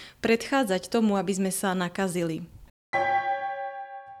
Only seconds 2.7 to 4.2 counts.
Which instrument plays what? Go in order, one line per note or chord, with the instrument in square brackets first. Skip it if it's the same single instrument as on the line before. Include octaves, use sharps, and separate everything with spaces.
[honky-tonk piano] C#5 G5 B6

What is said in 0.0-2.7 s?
predchádzať tomu, aby sme sa nakazili.